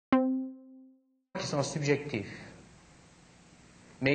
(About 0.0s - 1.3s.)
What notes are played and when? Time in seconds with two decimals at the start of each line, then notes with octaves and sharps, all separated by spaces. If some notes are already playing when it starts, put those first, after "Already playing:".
0.12 C4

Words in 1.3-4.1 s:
qui sont subjectifs, mais